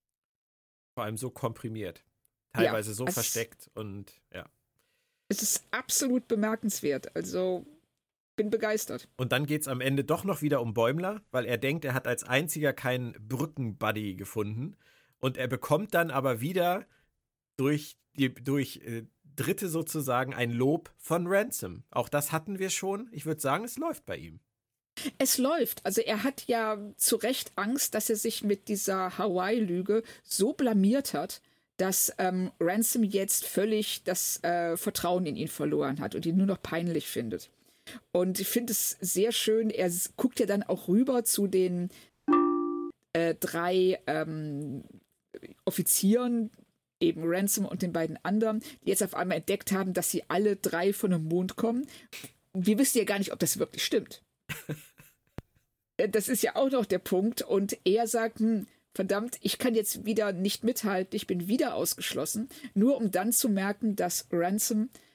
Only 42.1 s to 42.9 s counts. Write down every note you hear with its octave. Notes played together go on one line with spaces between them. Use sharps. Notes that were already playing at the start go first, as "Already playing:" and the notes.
D4 F4 D6